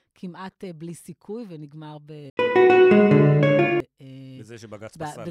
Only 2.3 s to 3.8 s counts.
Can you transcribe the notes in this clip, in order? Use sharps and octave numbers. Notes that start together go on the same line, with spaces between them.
B4
F#4
F#4
G#3
D3
C#5
F4